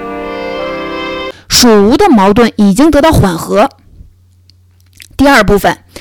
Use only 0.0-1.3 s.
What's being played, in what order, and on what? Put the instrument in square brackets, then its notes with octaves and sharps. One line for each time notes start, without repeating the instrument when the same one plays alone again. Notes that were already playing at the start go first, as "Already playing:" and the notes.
Already playing: [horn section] E3 G3 A#3 D4
[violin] C5
[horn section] G2 E3 G3 C4 E4
[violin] C5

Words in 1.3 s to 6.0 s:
蜀吴的矛盾已经得到缓和。第二部分